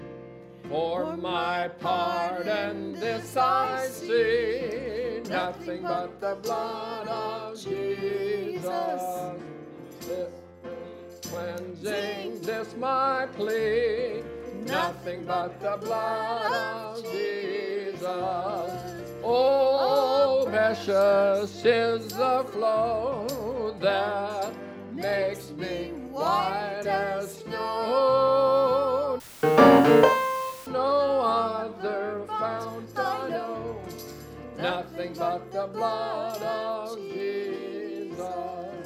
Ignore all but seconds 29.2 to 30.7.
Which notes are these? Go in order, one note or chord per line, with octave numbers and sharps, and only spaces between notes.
D#3
C2 F#2 A#3 C#4 D5 D6
D3 A#3
C5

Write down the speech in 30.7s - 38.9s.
No other fount I know, nothing but the blood of Jesus.